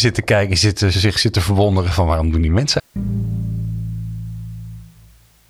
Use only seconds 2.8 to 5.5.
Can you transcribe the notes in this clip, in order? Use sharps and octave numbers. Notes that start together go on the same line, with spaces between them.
A1 G3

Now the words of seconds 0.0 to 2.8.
zit te kijken. Zitten, zich zit te verwonderen van waarom doen die mensen